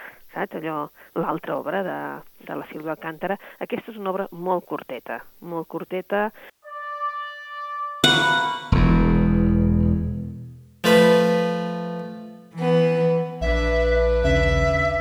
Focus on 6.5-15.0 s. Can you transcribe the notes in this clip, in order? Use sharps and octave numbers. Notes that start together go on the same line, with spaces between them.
D5
A#3 F#4 B4 F#5
E1 E2
F3 A3 B4
E3 B3
A#1 D4 B4 E5
D#2 C#3 E5